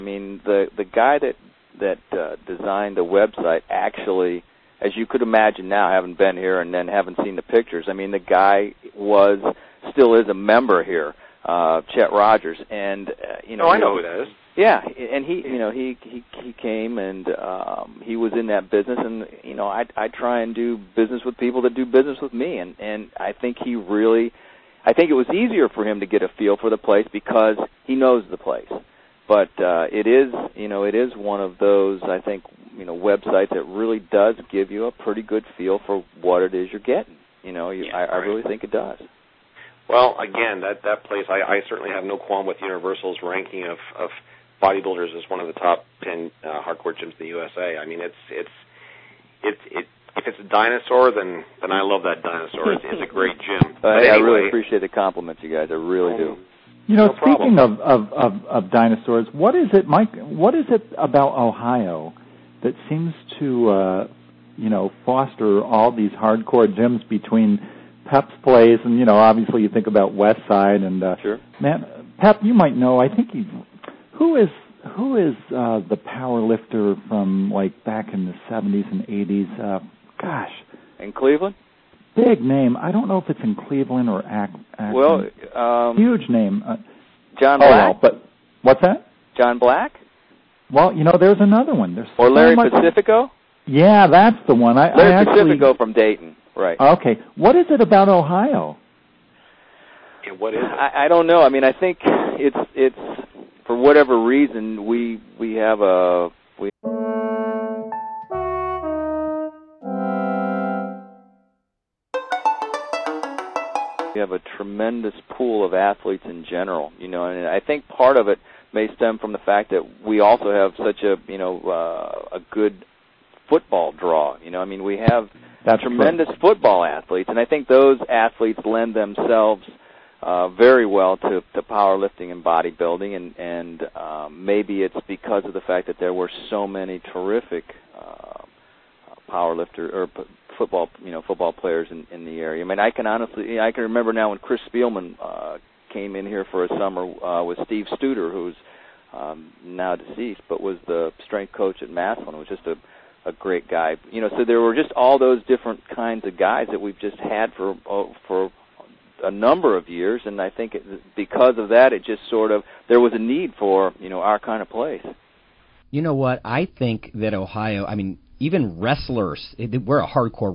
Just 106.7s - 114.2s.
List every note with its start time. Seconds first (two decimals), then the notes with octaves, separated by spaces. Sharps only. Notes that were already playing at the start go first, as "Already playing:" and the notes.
106.85 A3 A#3 C#5
107.92 A5
108.31 C#2 F#4 E5
108.83 D#4
109.83 G3 B3 C4 E5 F5 G5
112.14 C5
112.32 F#5
112.45 A5
112.62 A4
112.74 D5
112.93 E5
113.06 D#3
113.23 C#4
113.38 F#3
113.56 E5
113.75 G#5
113.99 E3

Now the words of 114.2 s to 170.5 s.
have a tremendous pool of athletes in general. You know, and I think part of it may stem from the fact that we also have such a you know uh, a good football draw. You know, I mean, we have That's tremendous football athletes, and I think those athletes lend themselves uh, very well to, to powerlifting and bodybuilding, and and um, maybe it's because of the fact that there were so many terrific uh, powerlifter or p- football you know football players in, in the area. I mean, I can honestly I can remember now when Chris Spielman uh, came in here for a summer uh, with Steve Studer, who's um, now deceased, but was the strength coach at. He was just a a great guy. You know, so there were just all those different kinds of guys that we've just had for oh, for a number of years, and I think it, because of that, it just sort of there was a need for you know our kind of place. You know what? I think that Ohio. I mean, even wrestlers. We're a hardcore